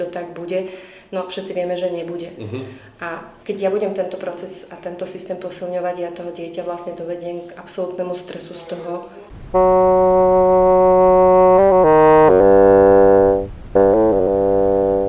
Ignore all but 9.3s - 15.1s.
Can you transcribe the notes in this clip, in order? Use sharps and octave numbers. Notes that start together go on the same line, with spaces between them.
F#3
G3
F#3
D#3
F#2
G2
G2
A2
G2
F#2
G2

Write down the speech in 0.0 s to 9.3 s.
to tak bude, no všetci vieme, že nebude. Uh-huh. A keď ja budem tento proces a tento systém posilňovať, ja toho dieťa vlastne dovediem k absolútnemu stresu z toho,